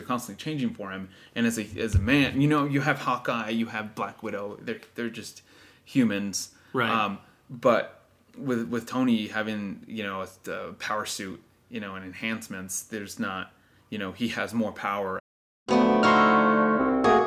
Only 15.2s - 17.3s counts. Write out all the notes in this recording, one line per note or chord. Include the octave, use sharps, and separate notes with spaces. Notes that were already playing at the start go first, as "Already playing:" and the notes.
F#2 D3 F3 A3 B3 D4
D#4 E4 F#4 C6 C#6 F6
C2 C4
A3 A#3 F#4 G#4